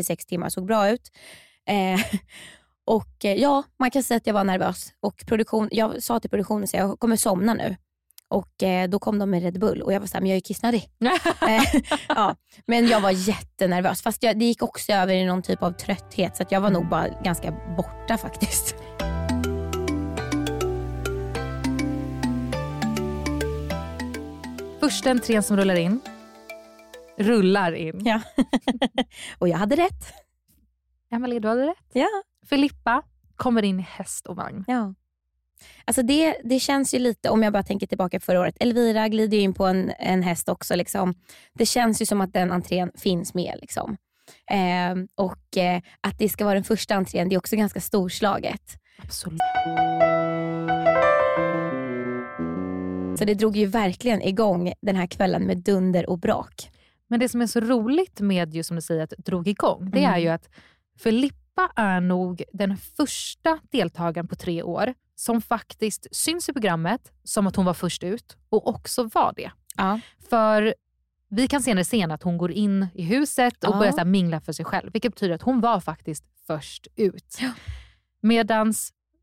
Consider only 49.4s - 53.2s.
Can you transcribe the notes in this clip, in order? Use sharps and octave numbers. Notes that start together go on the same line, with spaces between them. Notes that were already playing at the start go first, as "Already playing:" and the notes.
Already playing: F#5
F#5
E3
F#5
E5
F#5
E5
C5
D5
C5
E3 C5
E3
C3
B2
B2
E2
F#2